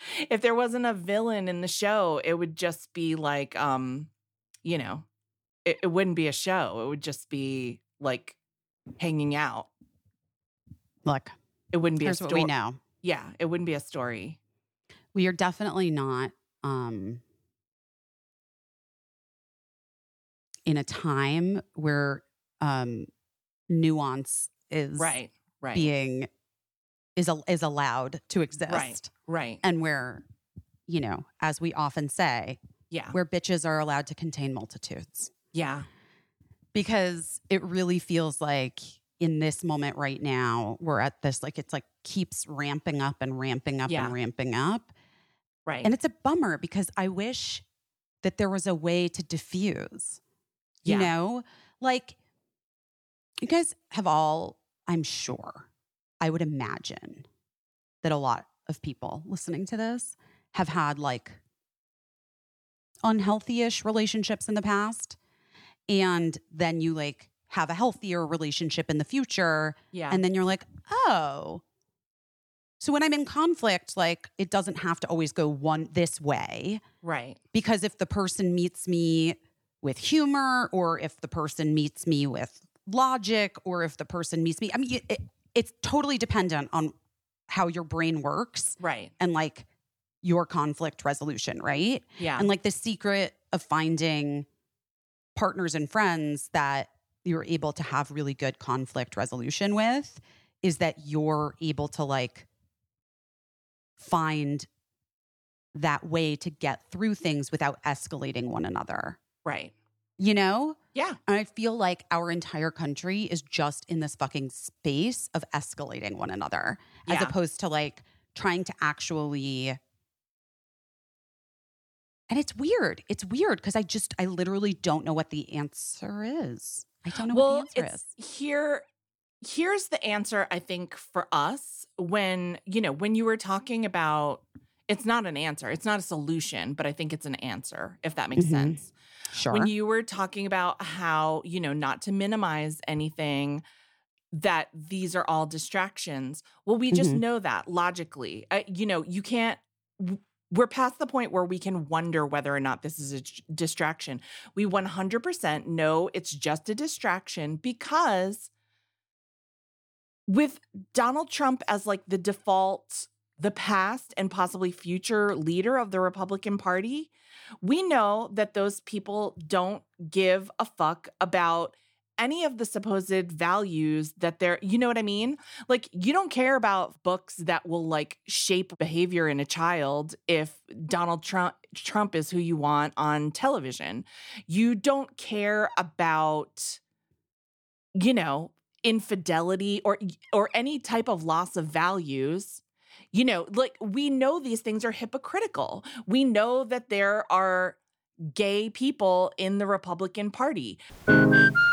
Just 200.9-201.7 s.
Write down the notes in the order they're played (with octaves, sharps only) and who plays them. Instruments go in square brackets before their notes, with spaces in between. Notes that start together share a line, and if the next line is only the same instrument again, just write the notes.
[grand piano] C3 D#3 G#3 C4 [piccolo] F#6
[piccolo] G6
F6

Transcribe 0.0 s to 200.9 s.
if there wasn't a villain in the show, it would just be like, um, you know, it, it wouldn't be a show. It would just be like hanging out. Look, it wouldn't be here's a what story. we know. Yeah, it wouldn't be a story. We are definitely not um, in a time where um, nuance is Right. Right. being is a, is allowed to exist, right. Right. and where you know, as we often say, Yeah. where bitches are allowed to contain multitudes. Yeah. because it really feels like in this moment right now we're at this like it's like keeps ramping up and ramping up Yeah. and ramping up Right. and it's a bummer because i wish that there was a way to diffuse you Yeah. know like you guys have all i'm sure i would imagine that a lot of people listening to this have had like unhealthy-ish relationships in the past and then you like have a healthier relationship in the future yeah. and then you're like oh so when i'm in conflict like it doesn't have to always go one this way right. because if the person meets me with humor or if the person meets me with logic or if the person meets me i mean it, it's totally dependent on how your brain works Right. and like your conflict resolution right Yeah. and like the secret of finding partners and friends that you're able to have really good conflict resolution with is that you're able to like find that way to get through things without escalating one another. right. You know? Yeah. And I feel like our entire country is just in this fucking space of escalating one another as opposed to like trying to actually. And it's weird. It's weird because I just, I literally don't know what the answer is. I don't know well, what the answer it's is. here. Here's the answer. I think for us, when you know, when you were talking about, it's not an answer. It's not a solution, but I think it's an answer. If that makes Mhm. sense. Sure. When you were talking about how you know not to minimize anything. That these are all distractions. Well, we just Mhm. know that logically. Uh, you know, you can't. We're past the point where we can wonder whether or not this is a distraction. We 100% know it's just a distraction because with Donald Trump as like the default, the past and possibly future leader of the Republican Party, we know that those people don't give a fuck about any of the supposed values that they're, you know what I mean? Like, you don't care about books that will like shape behavior in a child if Donald Trump Trump is who you want on television. You don't care about you know, infidelity or or any type of loss of values. You know, like we know these things are hypocritical. We know that there are gay people in the Republican Party.